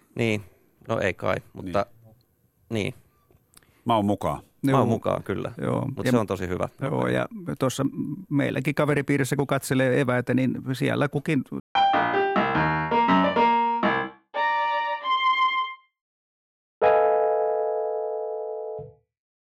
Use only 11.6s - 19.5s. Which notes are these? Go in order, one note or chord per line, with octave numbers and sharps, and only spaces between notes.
G5
A#1
G4
C2
D#2
A#3
F#2
D5
A#3
C2
D5 A#5
C6
A4 B4 D#5 F5 G#5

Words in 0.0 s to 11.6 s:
Niin, no ei kai, mutta niin. niin. Mä oon mukaan. Joo. Mä oon mukaan kyllä, joo. mutta se on tosi hyvä. Joo, ja tuossa meilläkin kaveripiirissä, kun katselee eväitä, niin siellä kukin